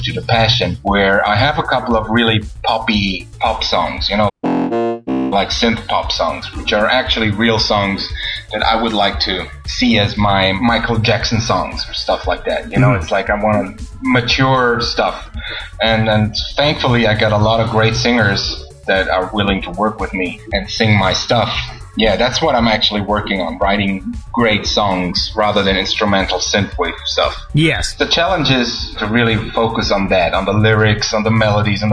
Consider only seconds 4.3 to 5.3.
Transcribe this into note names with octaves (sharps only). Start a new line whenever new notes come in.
F1
A#2
C2